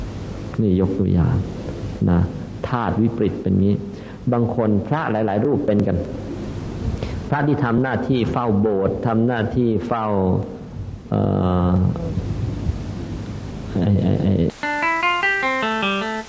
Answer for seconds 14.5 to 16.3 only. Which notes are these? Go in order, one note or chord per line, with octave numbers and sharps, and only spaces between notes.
D4
E4
F4
G4
C4
A3
G3
A3